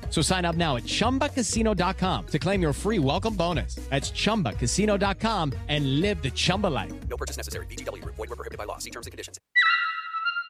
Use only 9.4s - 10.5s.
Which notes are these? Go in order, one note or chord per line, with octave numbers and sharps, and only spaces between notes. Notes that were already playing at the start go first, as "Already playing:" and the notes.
B6
E6
F6
E6
E6
F6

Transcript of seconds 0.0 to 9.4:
So sign up now at chumbacasino.com to claim your free welcome bonus. That's chumbacasino.com and live the Chumba life. No purchase necessary. VGW Group. Void were prohibited by law. See terms and conditions.